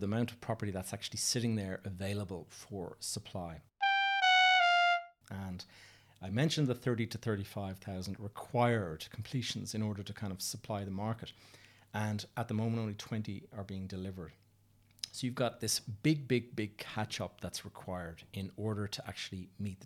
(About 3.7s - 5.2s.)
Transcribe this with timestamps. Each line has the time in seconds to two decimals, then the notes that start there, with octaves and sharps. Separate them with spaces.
3.82 G5
4.22 F#5
4.60 F5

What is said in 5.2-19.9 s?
And I mentioned the 30 to 35,000 required completions in order to kind of supply the market. And at the moment, only 20 are being delivered. So you've got this big, big, big catch up that's required in order to actually meet the